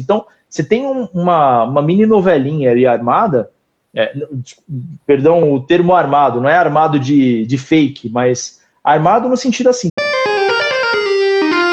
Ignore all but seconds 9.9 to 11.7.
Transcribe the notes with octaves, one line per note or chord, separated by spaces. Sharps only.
D5
C5
G#4
G4
A#4
D5
C5
A#4
G#4
G4
D#4
F4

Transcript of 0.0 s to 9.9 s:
Então, você tem um, uma, uma mini novelinha ali armada, é, perdão o termo armado, não é armado de, de fake, mas armado no sentido assim,